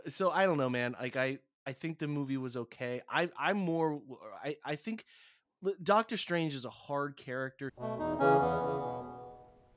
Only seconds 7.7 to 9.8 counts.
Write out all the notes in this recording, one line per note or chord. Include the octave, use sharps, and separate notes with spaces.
B2 A3
E2 D#4
C#3 E3 C#4
E2 B3
C#3 E3
B2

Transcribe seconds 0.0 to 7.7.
so I don't know, man. Like I, I think the movie was okay. I, I'm more. I, I think Doctor Strange is a hard character